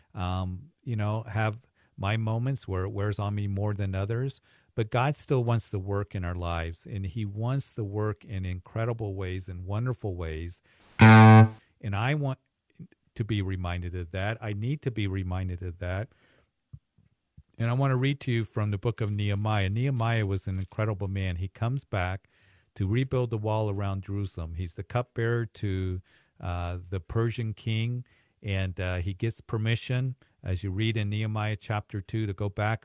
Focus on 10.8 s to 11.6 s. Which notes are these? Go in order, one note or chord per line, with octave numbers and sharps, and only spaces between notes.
A2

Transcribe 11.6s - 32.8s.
And I want to be reminded of that. I need to be reminded of that. And I want to read to you from the book of Nehemiah. Nehemiah was an incredible man. He comes back to rebuild the wall around Jerusalem. He's the cupbearer to uh, the Persian king, and uh, he gets permission as you read in Nehemiah chapter 2, to go back